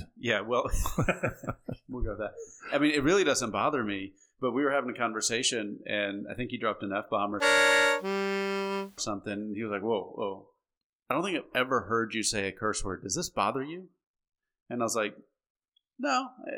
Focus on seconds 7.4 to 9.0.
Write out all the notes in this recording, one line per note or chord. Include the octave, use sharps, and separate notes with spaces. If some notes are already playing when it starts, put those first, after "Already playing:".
D4 A#4 C#5
G3